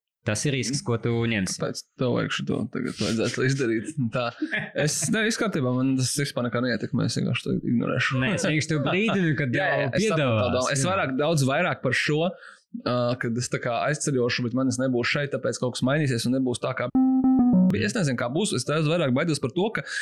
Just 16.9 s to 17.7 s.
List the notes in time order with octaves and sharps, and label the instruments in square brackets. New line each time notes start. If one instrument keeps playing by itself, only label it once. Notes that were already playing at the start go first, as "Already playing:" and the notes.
[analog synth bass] C4
C4
B3
F#3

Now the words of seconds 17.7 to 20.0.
bija. Es nezinu, kā būs. Es daudz vairāk baidos par to, ka,